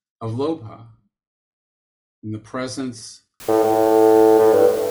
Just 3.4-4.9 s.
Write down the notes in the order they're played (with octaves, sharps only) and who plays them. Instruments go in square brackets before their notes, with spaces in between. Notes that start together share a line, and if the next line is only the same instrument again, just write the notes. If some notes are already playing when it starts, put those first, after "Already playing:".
[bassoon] A2
A2
A2
G2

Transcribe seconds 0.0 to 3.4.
of lobha. In the presence,